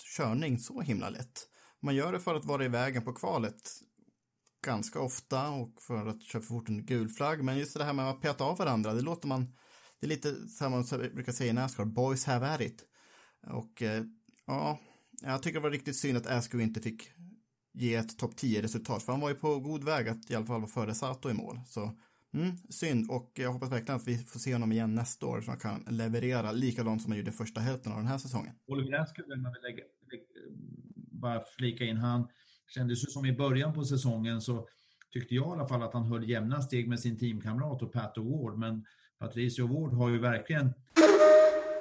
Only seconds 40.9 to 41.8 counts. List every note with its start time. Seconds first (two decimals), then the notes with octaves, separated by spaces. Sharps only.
40.97 E4
41.02 D#5
41.07 G#4
41.12 G4
41.18 D#5